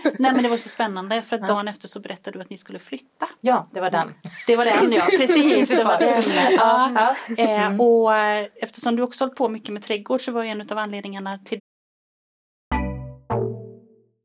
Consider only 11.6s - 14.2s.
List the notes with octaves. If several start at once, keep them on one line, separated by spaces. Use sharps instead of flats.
C2 B3 D4 B5 D7 D#7
A#2 G3 A3 A#3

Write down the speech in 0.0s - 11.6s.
sa. Nej men det var så spännande för att dagen efter så berättade du att ni skulle flytta. Ja, det var den. Det var den ja, precis. Det var den. Ja. Ja. Eh, och eh, eftersom du också hållit på mycket med trädgård så var ju en av anledningarna till